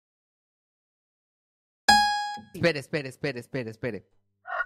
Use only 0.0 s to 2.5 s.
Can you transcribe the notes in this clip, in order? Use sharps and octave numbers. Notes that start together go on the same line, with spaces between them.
G#5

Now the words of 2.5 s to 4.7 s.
Espere, espere, espere, espere, espere.